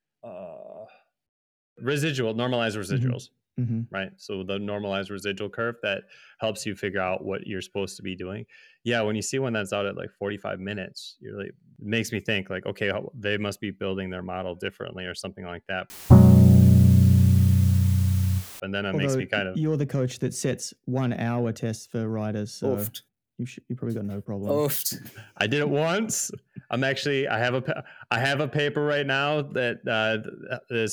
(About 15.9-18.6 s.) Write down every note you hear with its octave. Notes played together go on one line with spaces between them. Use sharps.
F#2 B2 F#3 G#3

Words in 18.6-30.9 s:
But then it makes me kind of You're the coach that sets one hour tests for riders. So. You, sh- you probably got no problem. Oofed. I did it once. I'm actually I have a pa- I have a paper right now that uh, is